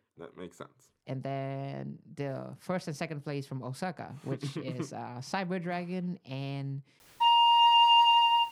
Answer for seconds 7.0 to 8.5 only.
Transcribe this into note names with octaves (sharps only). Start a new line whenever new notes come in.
A#5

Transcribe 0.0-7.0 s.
That makes sense. And then the first and second place from Osaka, which is uh, Cyber Dragon and